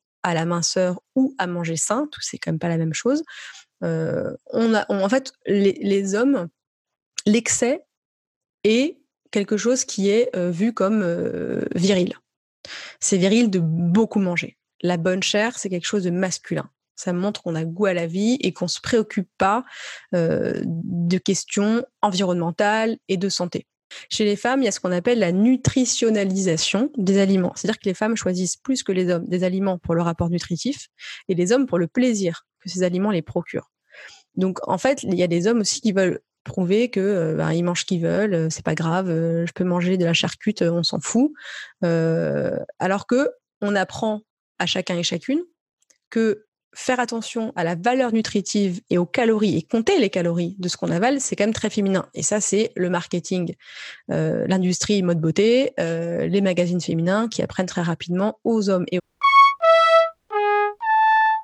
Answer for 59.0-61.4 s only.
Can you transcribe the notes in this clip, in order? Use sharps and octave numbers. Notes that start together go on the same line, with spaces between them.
C#6
E5
G#4
A5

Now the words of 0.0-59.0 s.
à la minceur ou à manger sain, tout c'est quand même pas la même chose. on a, en fait, les, les hommes, l'excès est quelque chose qui est vu comme viril. C'est viril de beaucoup manger. La bonne chair, c'est quelque chose de masculin. Ça montre qu'on a goût à la vie et qu'on se préoccupe pas euh, de questions environnementales et de santé. Chez les femmes, il y a ce qu'on appelle la nutritionnalisation des aliments. C'est-à-dire que les femmes choisissent plus que les hommes des aliments pour le rapport nutritif et les hommes pour le plaisir que ces aliments les procurent. Donc, en fait, il y a des hommes aussi qui veulent prouver que euh, ben, ils mangent ce qu'ils veulent, euh, c'est pas grave, je peux manger de la charcute, on s'en fout. alors que on apprend à chacun et chacune que faire attention à la valeur nutritive et aux calories et compter les calories de ce qu'on avale, c'est quand même très féminin. Et ça, c'est le marketing, euh, l'industrie mode beauté, euh, les magazines féminins qui apprennent très rapidement aux hommes et